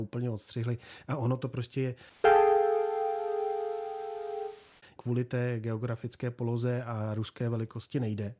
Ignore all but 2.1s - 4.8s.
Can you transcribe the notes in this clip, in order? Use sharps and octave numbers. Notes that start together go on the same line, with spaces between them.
G#4 A4 F5 G5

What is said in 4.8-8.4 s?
kvůli té geografické poloze a ruské velikosti nejde.